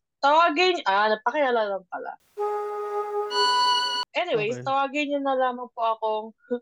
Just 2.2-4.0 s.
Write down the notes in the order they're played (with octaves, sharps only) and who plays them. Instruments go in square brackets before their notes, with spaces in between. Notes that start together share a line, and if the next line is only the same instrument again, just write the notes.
[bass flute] G#4
[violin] B5 F#6